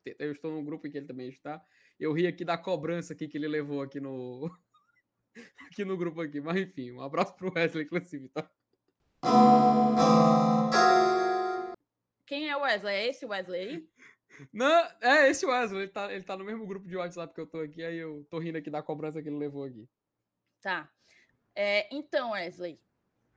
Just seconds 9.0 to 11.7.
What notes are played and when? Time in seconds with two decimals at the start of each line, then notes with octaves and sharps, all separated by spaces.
9.23 C#2 D3 A3 B3
9.97 D3 E3 A3 C4 D#4
10.72 F4 F#4 G#4 A#4 C#5 E5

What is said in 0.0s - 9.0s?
eu estou num grupo em que ele também está. Eu ri aqui da cobrança aqui que ele levou aqui no aqui no grupo aqui, mas enfim, um abraço pro Wesley inclusive, tá?